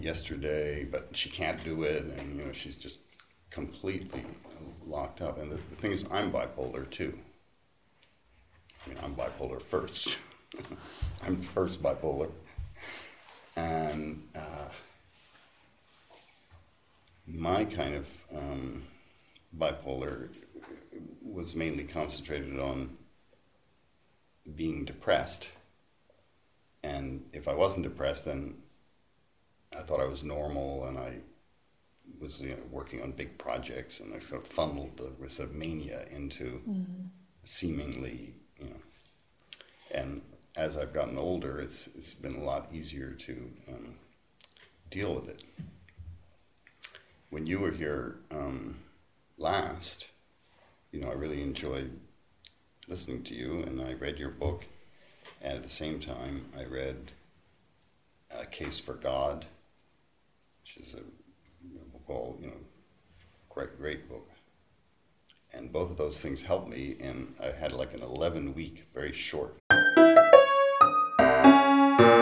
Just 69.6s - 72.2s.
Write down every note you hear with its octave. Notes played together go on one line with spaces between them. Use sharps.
G6
E4
E5
C#5
D#6
C2
C#4
A#2